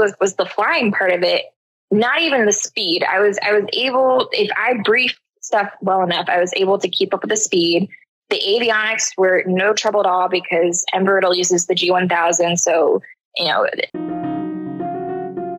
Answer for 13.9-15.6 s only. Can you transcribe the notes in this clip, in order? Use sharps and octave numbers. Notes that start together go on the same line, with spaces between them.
F3 D#4
F3 F4
C#3 D#4
F#3
F#3
C#3
F3 F4
F3 F#4
C#3 F#4
F#3
F#3 F4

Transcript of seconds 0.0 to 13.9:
with was the flying part of it, not even the speed. I was I was able, if I briefed stuff well enough, I was able to keep up with the speed. The avionics were no trouble at all because Embry-Riddle uses the G1000, so you know the